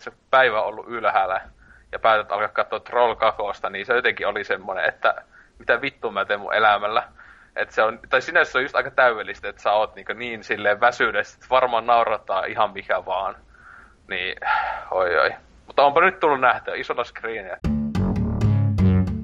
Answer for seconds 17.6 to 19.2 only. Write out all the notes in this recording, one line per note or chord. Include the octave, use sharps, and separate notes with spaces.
D2
F#1
D1
G#2 C#3
C#2 F#2
D2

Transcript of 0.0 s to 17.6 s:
se päivä ollut ylhäällä ja päätät alkaa katsoa Troll 2, niin se jotenkin oli semmoinen, että mitä vittu mä teen mun elämällä. Että se on, tai sinänsä se on just aika täydellistä, että sä oot niin, niin silleen väsyydessä, että varmaan naurattaa ihan mikä vaan. Niin, oi oi. Mutta onpa nyt tullut nähtyä isolla screenia,